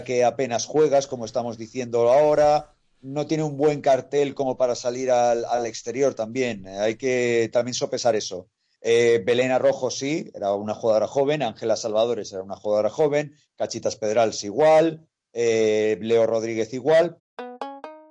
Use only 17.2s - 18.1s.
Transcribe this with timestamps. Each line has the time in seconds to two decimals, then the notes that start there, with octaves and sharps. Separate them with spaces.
17.39 B3
17.61 C#4
17.84 D#4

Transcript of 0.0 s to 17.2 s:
que apenas juegas, como estamos diciendo ahora, no tiene un buen cartel como para salir al, al exterior también, eh, hay que también sopesar eso. Eh, Belén Arrojo sí, era una jugadora joven, Ángela Salvadores era una jugadora joven, Cachitas Pedrals igual, eh, Leo Rodríguez igual,